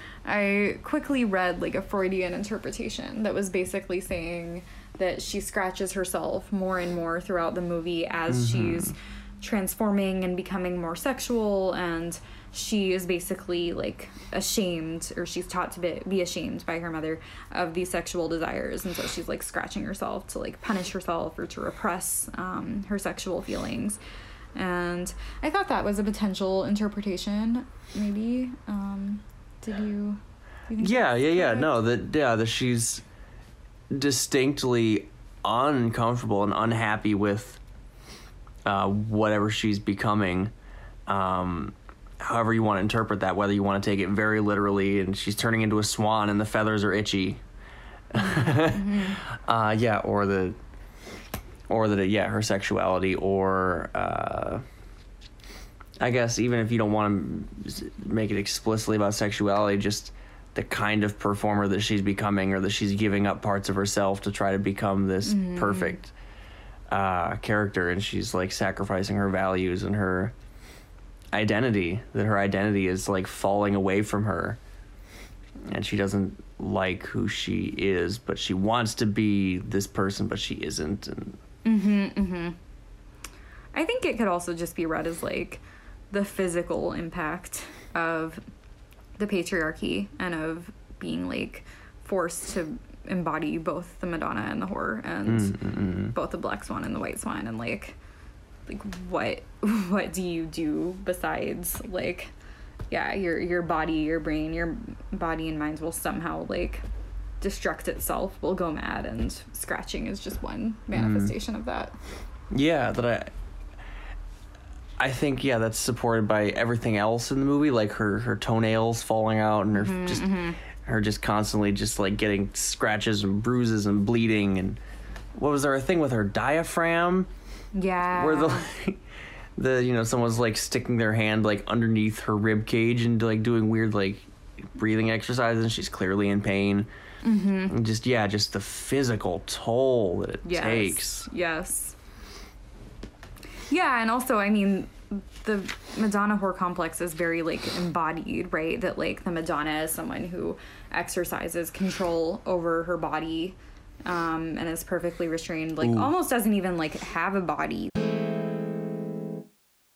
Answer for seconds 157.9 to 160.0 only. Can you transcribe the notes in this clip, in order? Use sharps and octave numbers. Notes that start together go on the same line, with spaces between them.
E3 G#3 A3 C4